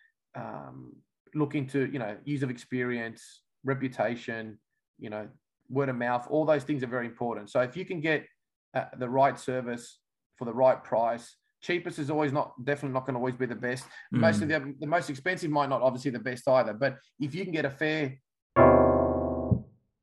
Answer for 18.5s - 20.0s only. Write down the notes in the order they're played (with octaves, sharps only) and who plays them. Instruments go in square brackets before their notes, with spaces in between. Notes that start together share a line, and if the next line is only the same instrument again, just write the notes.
[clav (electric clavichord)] E2 C3 D#3 E4 F4 C#5